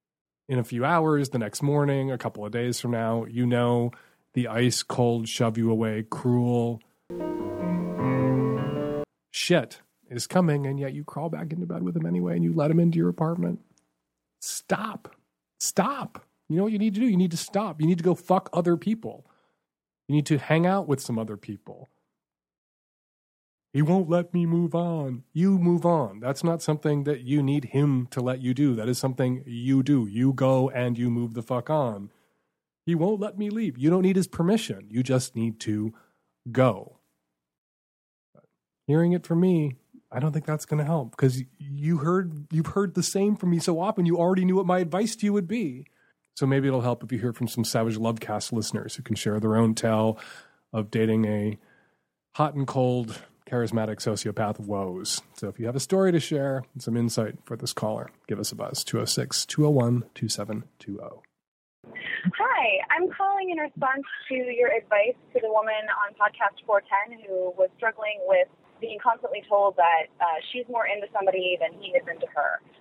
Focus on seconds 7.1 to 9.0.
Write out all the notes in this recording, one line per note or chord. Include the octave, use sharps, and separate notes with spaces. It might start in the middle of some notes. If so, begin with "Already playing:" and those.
Already playing: F3 A#3
D#4
G2
F3 D#4
A3
A2 C3
A2
A3
D3
D4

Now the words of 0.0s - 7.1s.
In a few hours, the next morning, a couple of days from now, you know the ice cold, shove you away, cruel